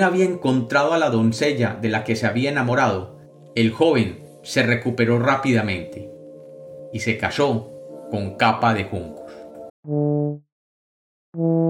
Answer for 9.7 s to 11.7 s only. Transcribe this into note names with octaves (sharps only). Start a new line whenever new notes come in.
D3
E3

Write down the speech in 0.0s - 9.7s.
había encontrado a la doncella de la que se había enamorado, el joven se recuperó rápidamente y se casó con capa de juncos.